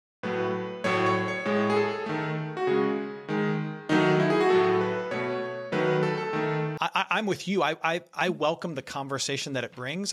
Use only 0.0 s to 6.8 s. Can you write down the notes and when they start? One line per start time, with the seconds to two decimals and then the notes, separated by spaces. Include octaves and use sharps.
0.23 A2 F#3 A3 B4
0.84 A2 F#3 A3 C#5
1.06 C#5
1.28 C#5
1.45 A2 G#3
1.70 G#4
1.76 A4
2.06 D#3 A3
2.57 F#4
2.67 C#3 G#3 G#4
3.28 D#3 G#3
3.89 D#3 F#3 A3 D#4
4.20 E4
4.30 G#4
4.41 F#4
4.50 A2 F#3 A3 A4
4.81 B4
5.11 B2 A3 C#5
5.72 D#3 F#3 A3 B4
6.03 A4
6.18 A4
6.33 D#3 A3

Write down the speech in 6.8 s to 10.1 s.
I am with you. I, I I welcome the conversation that it brings.